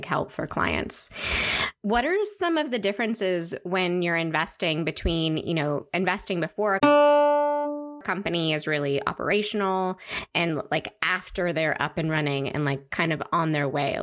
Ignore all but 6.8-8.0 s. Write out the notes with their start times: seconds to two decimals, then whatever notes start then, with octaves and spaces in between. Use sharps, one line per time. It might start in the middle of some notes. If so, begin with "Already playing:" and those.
6.83 D4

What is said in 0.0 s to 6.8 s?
help for clients. What are some of the differences when you're investing between, you know, investing before a